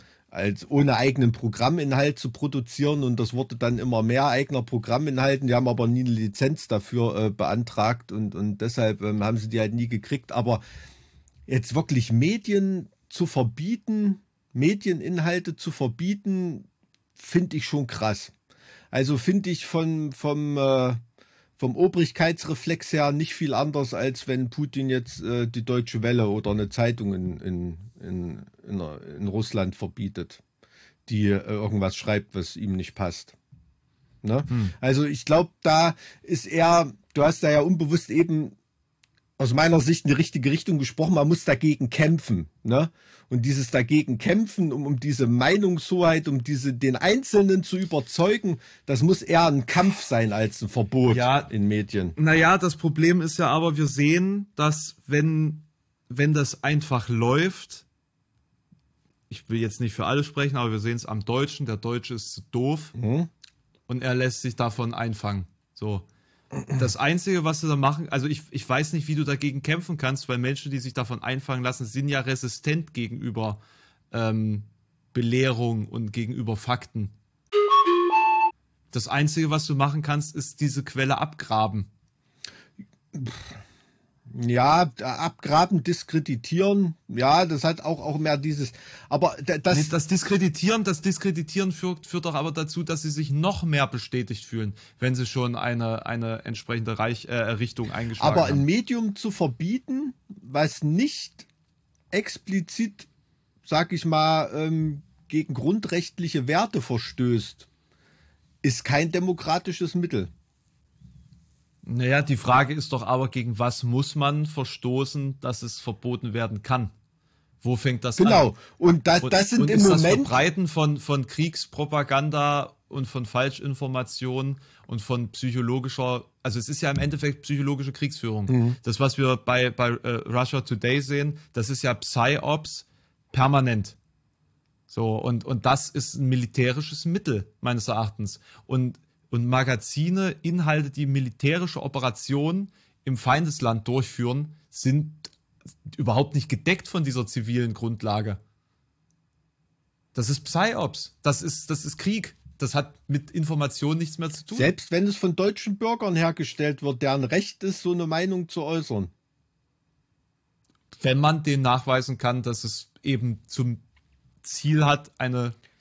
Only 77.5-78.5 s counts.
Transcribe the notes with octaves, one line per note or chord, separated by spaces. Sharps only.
G#4
C#6
F4
A5